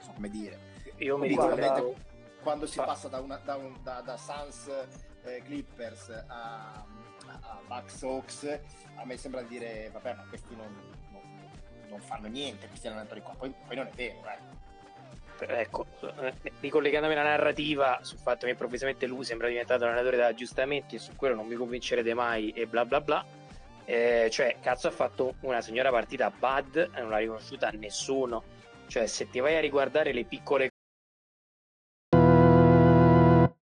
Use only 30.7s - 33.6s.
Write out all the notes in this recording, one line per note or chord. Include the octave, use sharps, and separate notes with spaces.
E2 B2 E3 F4 B4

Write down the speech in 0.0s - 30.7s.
so come dire. Io mi ricordo quando si passa da, una, da, un, da, da Suns eh, Clippers a, a Bucks Hawks, a me sembra dire, vabbè, ma questi non, non, non fanno niente, questi allenatori qua, poi, poi non è vero, eh ecco, ricollegandomi alla narrativa sul fatto che improvvisamente lui sembra diventato un allenatore da aggiustamenti e su quello non mi convincerete mai e bla bla bla. Eh, cioè, cazzo ha fatto una signora partita bad e non l'ha riconosciuta a nessuno. Cioè, se ti vai a riguardare le piccole